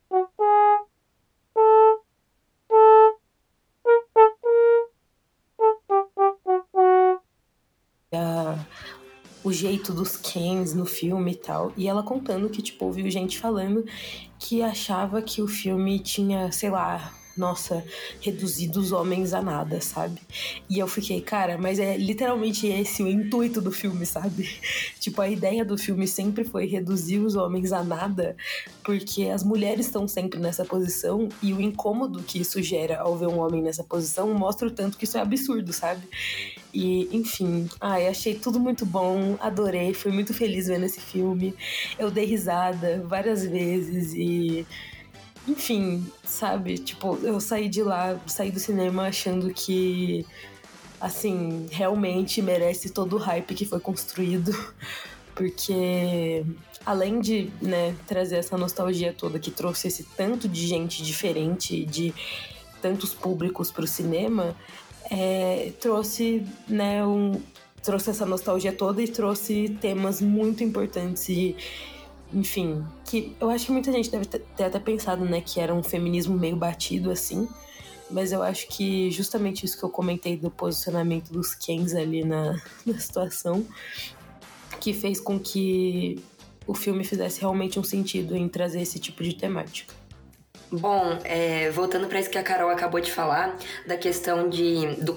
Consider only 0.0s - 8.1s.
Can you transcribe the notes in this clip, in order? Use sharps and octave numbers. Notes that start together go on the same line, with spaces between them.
F#4
G#4
A4
A4
A#4
A4
A#4
A4
G4
G4
F#4
F#4